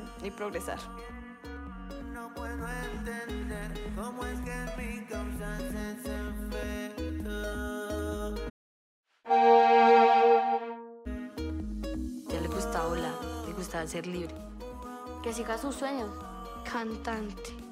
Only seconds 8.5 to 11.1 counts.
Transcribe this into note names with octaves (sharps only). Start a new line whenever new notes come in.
A#3 G5